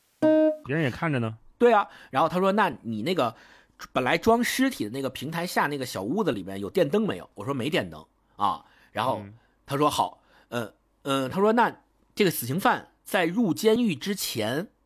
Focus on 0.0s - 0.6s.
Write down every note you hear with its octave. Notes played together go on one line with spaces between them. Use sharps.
D#4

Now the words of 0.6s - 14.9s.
别人也看着呢。对啊，然后他说：“那你那个本来装尸体的那个平台下那个小屋子里面有电灯没有？”我说：“没电灯啊。”然后嗯他说：“好，嗯嗯，他说那这个死刑犯在入监狱之前